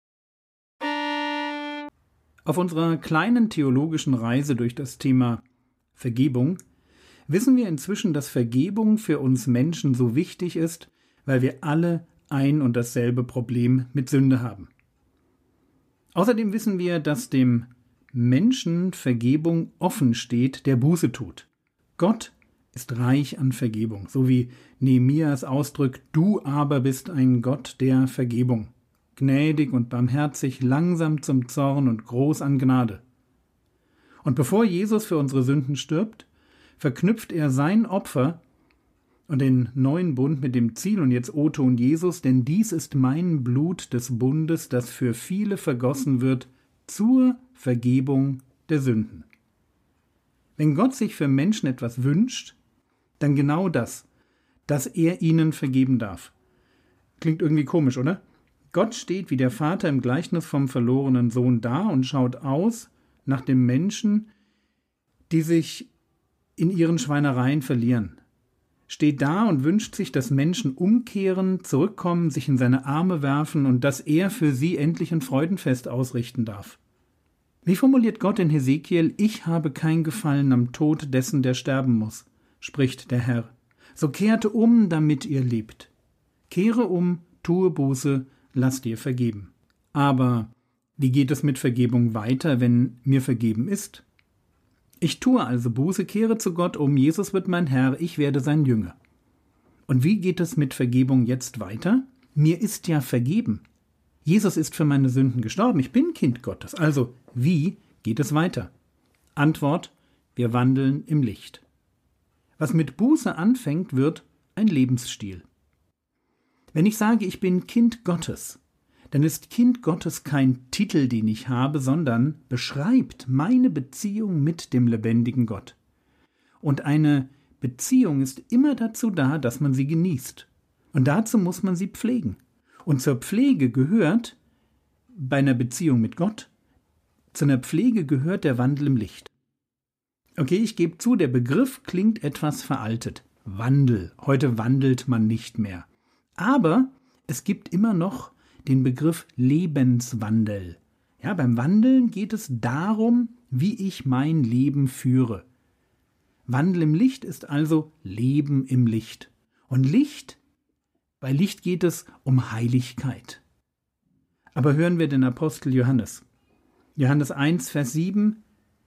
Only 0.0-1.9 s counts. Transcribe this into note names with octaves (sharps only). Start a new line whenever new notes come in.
D4 A#5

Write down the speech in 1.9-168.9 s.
Auf unserer kleinen theologischen Reise durch das Thema Vergebung wissen wir inzwischen, dass Vergebung für uns Menschen so wichtig ist, weil wir alle ein und dasselbe Problem mit Sünde haben. Außerdem wissen wir, dass dem Menschen Vergebung offen steht, der Buße tut. Gott ist reich an Vergebung, so wie Nehemias ausdrückt, du aber bist ein Gott der Vergebung, gnädig und barmherzig, langsam zum Zorn und groß an Gnade. Und bevor Jesus für unsere Sünden stirbt, verknüpft er sein Opfer und den neuen Bund mit dem Ziel und jetzt O-Ton Jesus, denn dies ist mein Blut des Bundes, das für viele vergossen wird zur Vergebung der Sünden. Wenn Gott sich für Menschen etwas wünscht, dann genau das, dass er ihnen vergeben darf. Klingt irgendwie komisch, oder? Gott steht wie der Vater im Gleichnis vom verlorenen Sohn da und schaut aus nach dem Menschen, die sich in ihren Schweinereien verlieren. Steht da und wünscht sich, dass Menschen umkehren, zurückkommen, sich in seine Arme werfen und dass er für sie endlich ein Freudenfest ausrichten darf. Wie formuliert Gott in Hesekiel, ich habe kein Gefallen am Tod dessen, der sterben muss, spricht der Herr. So kehrte um, damit ihr lebt. Kehre um, tue Buße, lass dir vergeben. Aber wie geht es mit Vergebung weiter, wenn mir vergeben ist? Ich tue also Buße, kehre zu Gott um, Jesus wird mein Herr, ich werde sein Jünger. Und wie geht es mit Vergebung jetzt weiter? Mir ist ja vergeben. Jesus ist für meine Sünden gestorben, ich bin Kind Gottes. Also, wie geht es weiter? Antwort, wir wandeln im Licht. Was mit Buße anfängt, wird ein Lebensstil. Wenn ich sage, ich bin Kind Gottes, dann ist Kind Gottes kein Titel, den ich habe, sondern beschreibt meine Beziehung mit dem lebendigen Gott. Und eine Beziehung ist immer dazu da, dass man sie genießt. Und dazu muss man sie pflegen. Und zur Pflege gehört, bei einer Beziehung mit Gott, zu einer Pflege gehört der Wandel im Licht. Okay, ich gebe zu, der Begriff klingt etwas veraltet. Wandel. Heute wandelt man nicht mehr. Aber es gibt immer noch den Begriff Lebenswandel. Ja, beim Wandeln geht es darum, wie ich mein Leben führe. Wandel im Licht ist also Leben im Licht. Und Licht, bei Licht geht es um Heiligkeit. Aber hören wir den Apostel Johannes. Johannes 1, Vers 7.